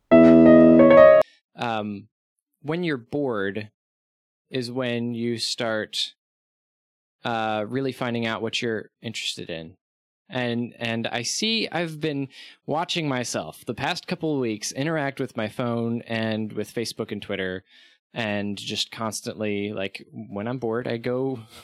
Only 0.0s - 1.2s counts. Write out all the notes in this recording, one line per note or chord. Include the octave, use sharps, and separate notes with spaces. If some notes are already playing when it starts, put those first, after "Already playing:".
E2 E5
D#5
C#5
C#5
D#5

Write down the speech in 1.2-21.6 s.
um, when you're bored is when you start uh, really finding out what you're interested in. And and I see I've been watching myself the past couple of weeks interact with my phone and with Facebook and Twitter and just constantly like when I'm bored I go